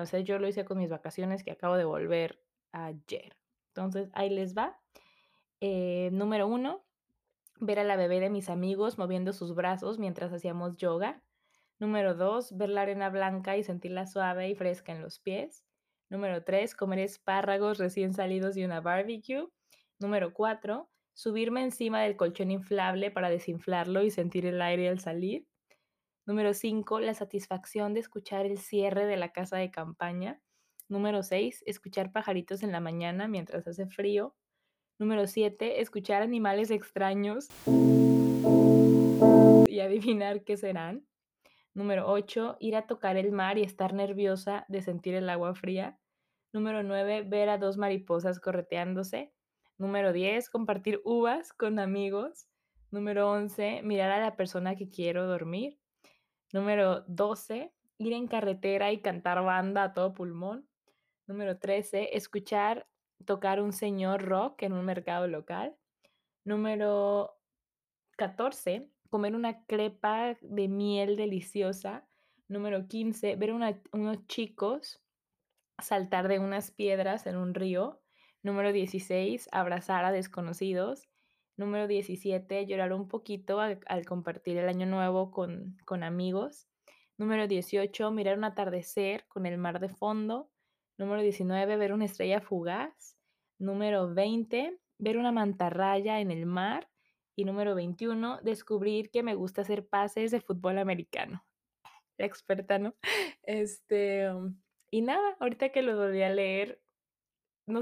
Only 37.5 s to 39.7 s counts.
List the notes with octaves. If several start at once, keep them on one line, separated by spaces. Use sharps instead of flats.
C3 A3 E4
C3 A3 E4
C3 A3 E4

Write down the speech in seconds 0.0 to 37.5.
hacer. Yo lo hice con mis vacaciones que acabo de volver ayer. Entonces, ahí les va. Eh, número uno, ver a la bebé de mis amigos moviendo sus brazos mientras hacíamos yoga. Número dos, ver la arena blanca y sentirla suave y fresca en los pies. Número tres, comer espárragos recién salidos de una barbecue. Número cuatro, subirme encima del colchón inflable para desinflarlo y sentir el aire al salir. Número cinco, la satisfacción de escuchar el cierre de la casa de campaña. Número seis, escuchar pajaritos en la mañana mientras hace frío. Número 7, escuchar animales extraños